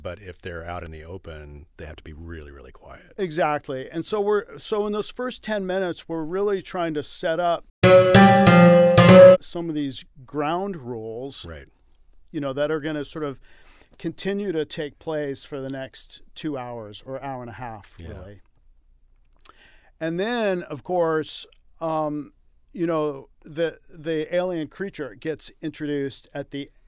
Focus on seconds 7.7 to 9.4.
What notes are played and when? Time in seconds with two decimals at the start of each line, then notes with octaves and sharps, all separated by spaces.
7.83 F#3
8.15 G3
8.47 F3
8.98 F3
9.09 F#3